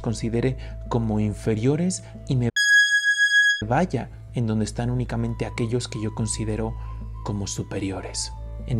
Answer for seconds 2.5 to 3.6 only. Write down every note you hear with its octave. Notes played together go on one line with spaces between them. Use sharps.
G#6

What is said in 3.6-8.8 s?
vaya en donde están únicamente aquellos que yo considero como superiores. En